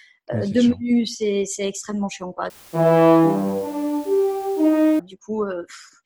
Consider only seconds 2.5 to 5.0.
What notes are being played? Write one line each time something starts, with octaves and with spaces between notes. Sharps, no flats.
E3
G2
D4
G4
D#4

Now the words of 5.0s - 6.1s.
Du coup, euh,